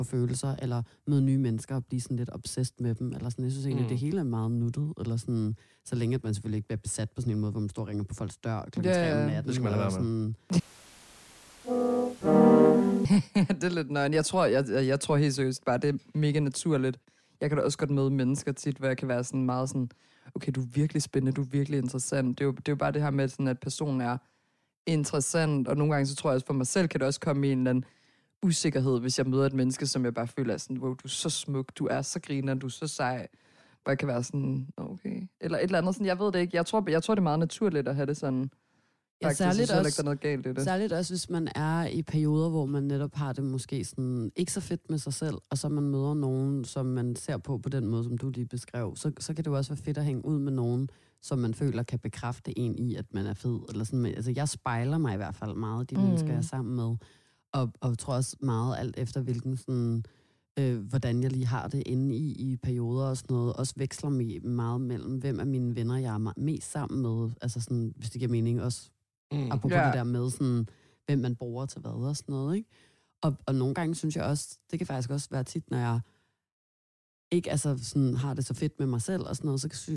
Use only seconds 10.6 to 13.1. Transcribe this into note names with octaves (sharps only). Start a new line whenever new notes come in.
G#2 A#3 B3
D#3 G3 A#3 B3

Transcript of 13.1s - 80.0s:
sådan, det er lidt nøgen. Jeg tror, jeg, jeg, jeg tror helt seriøst bare, det er mega naturligt. Jeg kan da også godt møde mennesker tit, hvor jeg kan være sådan meget sådan, okay, du er virkelig spændende, du er virkelig interessant. Det er jo, det er jo bare det her med, sådan, at personen er interessant, og nogle gange så tror jeg også for mig selv, kan det også komme i en eller anden usikkerhed, hvis jeg møder et menneske, som jeg bare føler er sådan, wow, du er så smuk, du er så griner, du er så sej. Hvor jeg kan være sådan, okay. Eller et eller andet sådan, jeg ved det ikke. Jeg tror, jeg tror det er meget naturligt at have det sådan. Ja, Faktisk, jeg særligt ikke, også- der noget galt i det. Særligt også, hvis man er i perioder, hvor man netop har det måske sådan ikke så fedt med sig selv, og så man møder nogen, som man ser på på den måde, som du lige beskrev, så, så kan det jo også være fedt at hænge ud med nogen, som man føler kan bekræfte en i, at man er fed. Eller sådan. Altså, jeg spejler mig i hvert fald meget, de mm. mennesker, jeg er sammen med. Og, og tror også meget alt efter, hvilken sådan, øh, hvordan jeg lige har det inde i, i perioder og sådan noget. Også veksler mig meget mellem, hvem af mine venner, jeg er me- mest sammen med. Altså sådan, hvis det giver mening, også Mm. Apropos ja. det der med, sådan, hvem man bruger til hvad og sådan noget. Ikke? Og, og nogle gange synes jeg også, det kan faktisk også være tit, når jeg ikke altså, sådan, har det så fedt med mig selv og sådan noget, så sy-